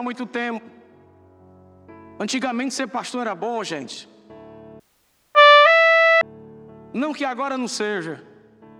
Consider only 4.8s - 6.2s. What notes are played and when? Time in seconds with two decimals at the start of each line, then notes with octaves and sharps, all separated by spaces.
5.36 D5
5.66 E5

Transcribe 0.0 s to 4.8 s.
muito tempo. Antigamente ser pastor era bom, gente.